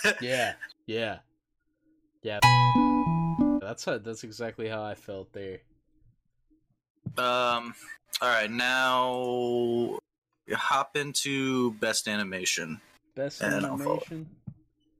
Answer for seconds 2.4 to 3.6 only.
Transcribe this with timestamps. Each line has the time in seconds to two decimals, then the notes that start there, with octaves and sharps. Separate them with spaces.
2.42 B2 G#5 B5
2.75 B3 D4
3.06 E3
3.38 B3 D4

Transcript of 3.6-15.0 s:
That's how, that's exactly how I felt there. Um. All right, now hop into best animation. Best animation.